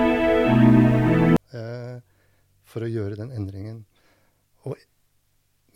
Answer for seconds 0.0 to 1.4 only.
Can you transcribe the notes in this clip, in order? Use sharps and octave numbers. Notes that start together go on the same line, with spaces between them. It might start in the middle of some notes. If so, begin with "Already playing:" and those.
Already playing: B3 E4 A4 E5
B2 A3 D#4
E3 B3 E4 A4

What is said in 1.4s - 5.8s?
eh, for å gjøre den endringen. Og